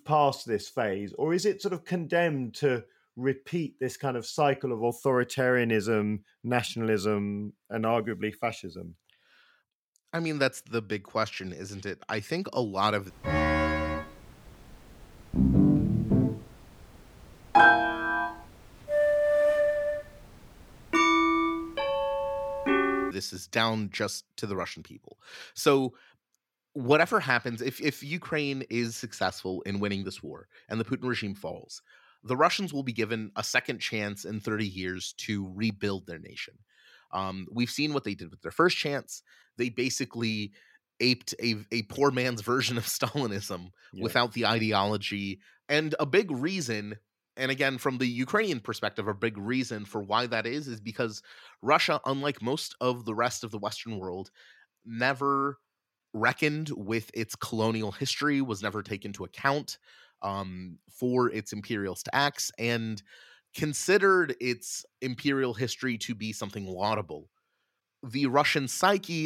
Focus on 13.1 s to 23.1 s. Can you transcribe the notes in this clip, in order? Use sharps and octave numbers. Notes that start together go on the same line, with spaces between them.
D#2 C#5
E1 C2
E2 G2 D3 E3
D#1 A2
G1 A2 C3 A3
A#3 E4 A4 G#5 G6
D5
E4 D6 C#7
C#5 A5
C#4 F#4 G4